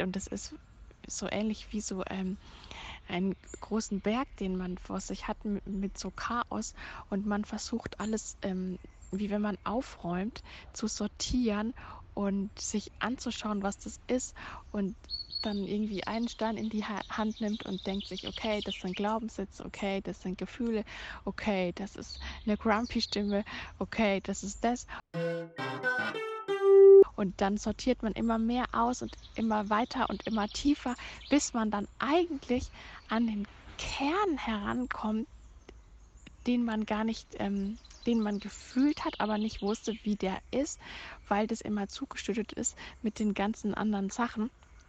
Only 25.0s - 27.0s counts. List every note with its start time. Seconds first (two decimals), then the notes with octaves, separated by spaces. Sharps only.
25.14 E3
25.58 B2
25.83 B3
25.98 G#2
26.14 A4
26.48 G4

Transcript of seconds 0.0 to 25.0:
Und das ist so ähnlich wie so ähm, einen großen Berg, den man vor sich hat mit, mit so Chaos. Und man versucht alles, ähm, wie wenn man aufräumt, zu sortieren und sich anzuschauen, was das ist. Und dann irgendwie einen Stein in die Hand nimmt und denkt sich, okay, das sind Glaubenssätze, okay, das sind Gefühle, okay, das ist eine Grumpy-Stimme, okay, das ist das.